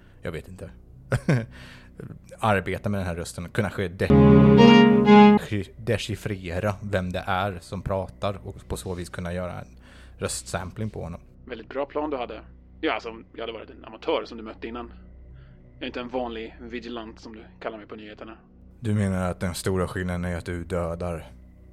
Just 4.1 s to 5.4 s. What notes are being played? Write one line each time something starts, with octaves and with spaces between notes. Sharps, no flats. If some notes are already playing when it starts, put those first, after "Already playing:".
Already playing: D#2 C#3 F3 G#3
A#3 A#4
G#3 G#4